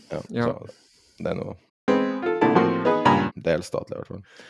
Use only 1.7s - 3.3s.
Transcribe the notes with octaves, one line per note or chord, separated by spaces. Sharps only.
G#3 B3 C4
F4 A4
C2 A#2 D3 A3 E4 A5
A2 F3 A#3 C4 F#4 C6
B3 D#4 G#4 B4
C#2 G2 A#2 G#5 A#5 B5